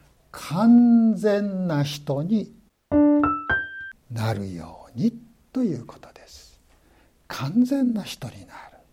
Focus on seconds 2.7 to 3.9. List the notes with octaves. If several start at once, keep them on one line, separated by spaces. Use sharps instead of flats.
D4
E6
G6